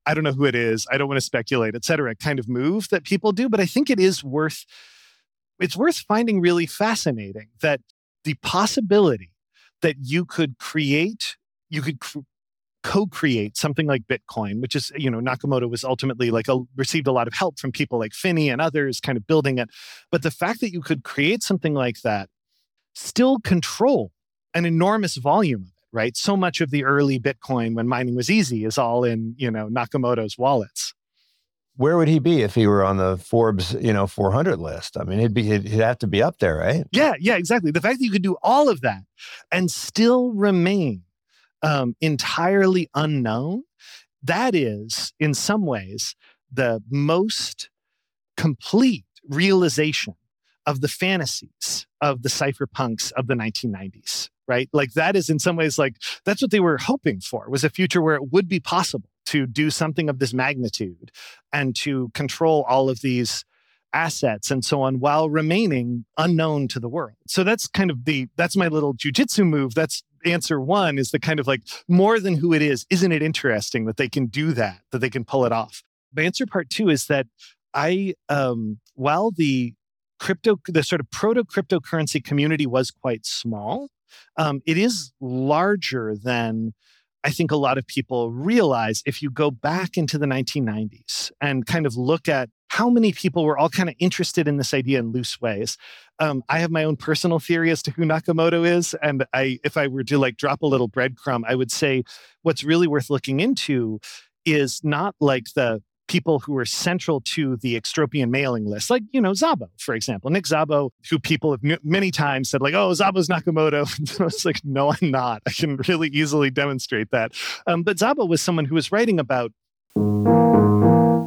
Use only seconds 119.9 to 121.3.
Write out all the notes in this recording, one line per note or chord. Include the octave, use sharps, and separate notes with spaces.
G#2
E3 A#3
G#2
E3 A#3